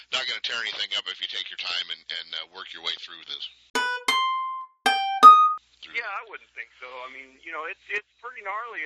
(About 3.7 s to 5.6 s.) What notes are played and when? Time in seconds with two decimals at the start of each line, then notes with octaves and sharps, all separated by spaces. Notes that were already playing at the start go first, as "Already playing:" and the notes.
3.75 B4
4.08 C6
4.86 G5
5.23 D#6